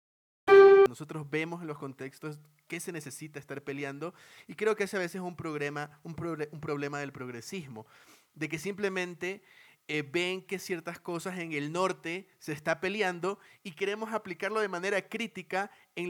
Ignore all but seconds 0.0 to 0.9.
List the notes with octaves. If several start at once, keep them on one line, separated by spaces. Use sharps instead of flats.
G4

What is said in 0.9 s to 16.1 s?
Nosotros vemos en los contextos qué se necesita estar peleando y creo que ese a veces es un problema, un, problema del progresismo, de que simplemente eh, ven que ciertas cosas en el norte se está peleando y queremos aplicarlo de manera crítica en